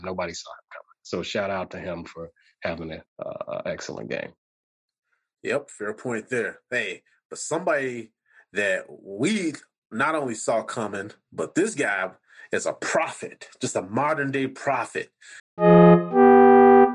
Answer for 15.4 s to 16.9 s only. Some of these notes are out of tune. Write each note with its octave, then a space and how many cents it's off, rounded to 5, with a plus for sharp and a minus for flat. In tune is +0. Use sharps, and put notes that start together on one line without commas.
F3 -10 G#4 +20 D#5 -10
B3 -15 G4 +0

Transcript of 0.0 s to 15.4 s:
Nobody saw him coming. So shout out to him for having an uh, excellent game. Yep, fair point there. Hey, but somebody that we not only saw coming, but this guy is a prophet, just a modern day prophet,